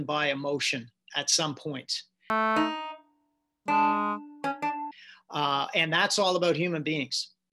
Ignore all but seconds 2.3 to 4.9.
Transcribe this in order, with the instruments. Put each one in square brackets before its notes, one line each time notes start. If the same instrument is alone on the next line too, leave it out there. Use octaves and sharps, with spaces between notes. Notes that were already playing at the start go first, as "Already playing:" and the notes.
Already playing: [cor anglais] A3
[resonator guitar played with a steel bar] D#4
[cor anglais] G#3 [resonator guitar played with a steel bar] D4
[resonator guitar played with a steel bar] C#4
D4